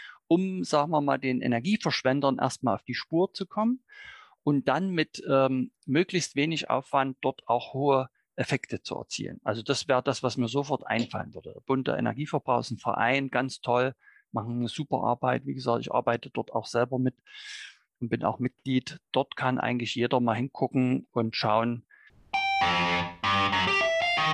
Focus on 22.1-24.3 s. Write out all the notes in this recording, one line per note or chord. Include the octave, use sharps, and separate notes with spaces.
G5
F2
G2
F#2
G4
E5
F5
D#3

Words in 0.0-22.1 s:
um, sagen wir mal, den Energieverschwendern erstmal auf die Spur zu kommen und dann mit ähm, möglichst wenig Aufwand dort auch hohe Effekte zu erzielen. Also das wäre das, was mir sofort einfallen würde. Der Energieverbraucher ist ein Verein, ganz toll, machen eine super Arbeit. Wie gesagt, ich arbeite dort auch selber mit und bin auch Mitglied. Dort kann eigentlich jeder mal hingucken und schauen,